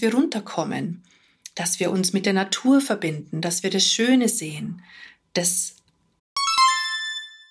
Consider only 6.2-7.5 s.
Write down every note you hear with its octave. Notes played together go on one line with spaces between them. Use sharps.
C#6
E6
C6
A6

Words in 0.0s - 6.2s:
wir runterkommen, dass wir uns mit der Natur verbinden, dass wir das Schöne sehen, das,